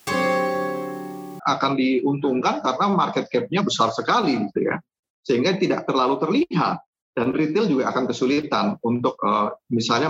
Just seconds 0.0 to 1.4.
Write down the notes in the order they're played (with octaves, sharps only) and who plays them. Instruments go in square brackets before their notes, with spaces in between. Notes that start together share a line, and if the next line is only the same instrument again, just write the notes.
[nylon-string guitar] D3 F#3 C4 [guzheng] G4 C5 C#5